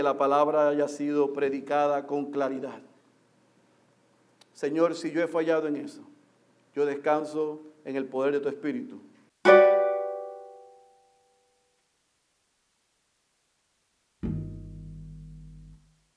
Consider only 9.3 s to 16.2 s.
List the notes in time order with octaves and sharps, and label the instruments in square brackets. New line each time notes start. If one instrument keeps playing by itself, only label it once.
[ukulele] F#4 G4 B4 D5
[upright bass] G1 D#3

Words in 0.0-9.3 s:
la palabra haya sido predicada con claridad. Señor, si yo he fallado en eso, yo descanso en el poder de tu Espíritu,